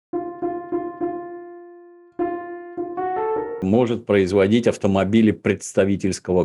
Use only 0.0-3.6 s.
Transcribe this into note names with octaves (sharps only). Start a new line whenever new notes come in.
F4
F4
F4
F4
F4
F4
F#4
A4
A#4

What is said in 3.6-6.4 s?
может производить автомобили представительского